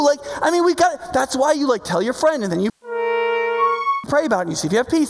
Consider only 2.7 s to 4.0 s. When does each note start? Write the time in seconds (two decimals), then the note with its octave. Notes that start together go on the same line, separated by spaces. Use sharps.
2.84 A3 A#4
3.53 C#6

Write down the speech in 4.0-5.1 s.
pray about it and you see if you have peace.